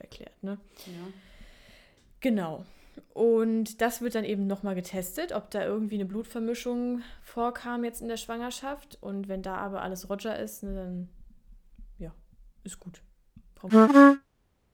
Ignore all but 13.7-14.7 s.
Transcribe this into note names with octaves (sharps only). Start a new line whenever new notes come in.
A3
D4
C#4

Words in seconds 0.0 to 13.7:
erklärt. Ne? Ja. Genau. Und das wird dann eben nochmal getestet, ob da irgendwie eine Blutvermischung vorkam jetzt in der Schwangerschaft. Und wenn da aber alles Roger ist, ne, dann ja, ist gut. Braucht